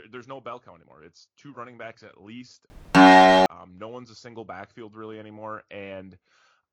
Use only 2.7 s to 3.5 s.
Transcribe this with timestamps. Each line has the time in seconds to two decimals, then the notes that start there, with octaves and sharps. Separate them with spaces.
2.95 F#2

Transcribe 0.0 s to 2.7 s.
There's no bell cow anymore. It's two running backs at least.